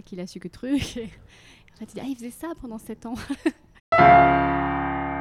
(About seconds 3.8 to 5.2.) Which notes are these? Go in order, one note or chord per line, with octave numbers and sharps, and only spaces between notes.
E5
C#2 C#3 F3 F5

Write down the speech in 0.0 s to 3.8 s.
qu'il a su que truc. Et en fait, il dit Ah, il faisait ça pendant sept ans.